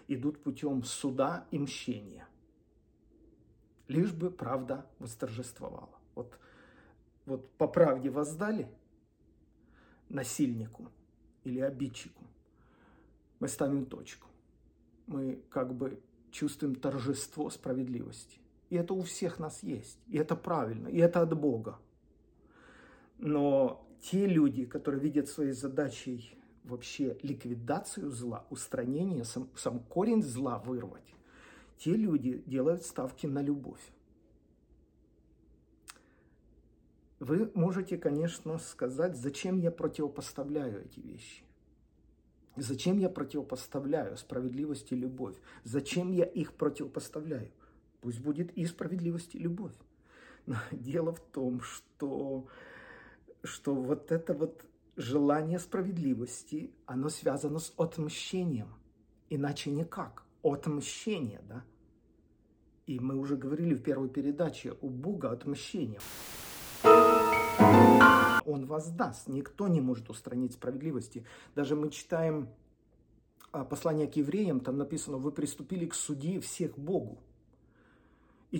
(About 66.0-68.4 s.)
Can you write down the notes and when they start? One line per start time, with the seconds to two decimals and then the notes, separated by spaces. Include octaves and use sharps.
66.84 E4 A4 A#4 A#5 D#6 E6
67.33 C#7
67.58 G#2 G#3 G#4 B4 E5 F#5
67.71 A#3 C4 F4 A5
68.01 C6 D6 F6 F#6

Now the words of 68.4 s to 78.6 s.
Он воздаст. Никто не может устранить справедливости. Даже мы читаем а, послание к евреям, там написано, вы приступили к судье всех Богу и